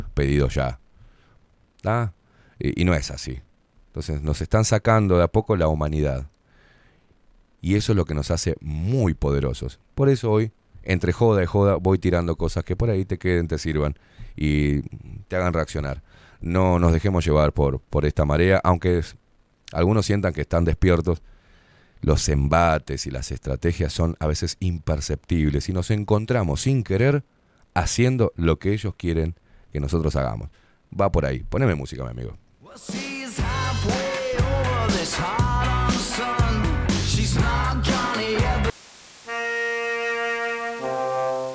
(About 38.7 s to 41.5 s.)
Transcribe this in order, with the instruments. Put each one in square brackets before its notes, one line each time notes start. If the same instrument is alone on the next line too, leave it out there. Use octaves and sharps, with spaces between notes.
[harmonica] A#3
[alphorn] C3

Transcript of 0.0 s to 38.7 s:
pedido ya. Y, no es así. Entonces nos están sacando de a poco la humanidad. Y eso es lo que nos hace muy poderosos. Por eso hoy, entre joda y joda, voy tirando cosas que por ahí te queden, te sirvan y te hagan reaccionar. No nos dejemos llevar por, por esta marea, aunque algunos sientan que están despiertos. Los embates y las estrategias son a veces imperceptibles y nos encontramos sin querer haciendo lo que ellos quieren que nosotros hagamos. Va por ahí. Poneme música, mi amigo.